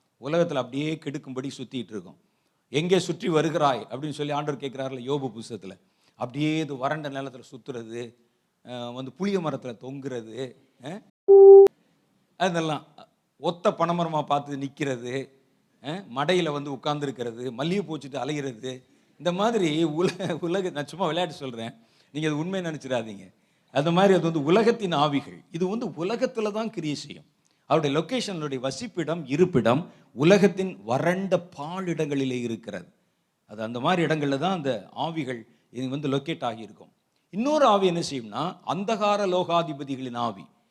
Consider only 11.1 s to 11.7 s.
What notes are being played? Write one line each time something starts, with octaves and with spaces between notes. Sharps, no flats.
G4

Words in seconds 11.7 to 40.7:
அதெல்லாம் ஒத்த பனைமரமாக பார்த்து நிற்கிறது மடையில் வந்து உட்கார்ந்துருக்கிறது மல்லிகை பூச்சிட்டு அலைகிறது இந்த மாதிரி உலக உலக நான் சும்மா விளையாட்டு சொல்கிறேன் நீங்கள் அது உண்மை நினச்சிடாதீங்க. அந்த மாதிரி அது வந்து உலகத்தின் ஆவிகள். இது வந்து உலகத்தில் தான் கிரியை செய்யும். அவருடைய லொக்கேஷனுடைய வசிப்பிடம் இருப்பிடம் உலகத்தின் வறண்ட பாலிடங்களிலே இருக்கிறது. அது அந்த மாதிரி இடங்களில் தான் அந்த ஆவிகள் இது வந்து லொக்கேட் ஆகியிருக்கும். இன்னொரு ஆவி என்ன செய்யும்னா அந்தகார லோகாதிபதிகளின் ஆவி.